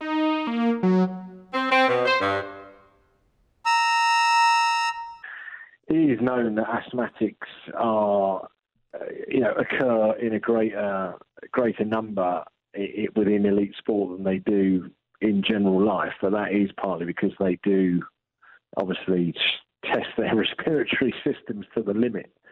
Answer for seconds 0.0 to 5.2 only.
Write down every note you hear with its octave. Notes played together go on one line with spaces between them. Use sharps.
D#4
A#3
F#3
C4
C4
B2
C5
G2
A#5 E6